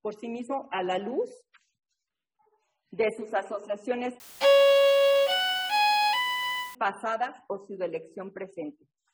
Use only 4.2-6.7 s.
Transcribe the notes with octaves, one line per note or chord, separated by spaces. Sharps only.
C#5
F#5
G#5
B5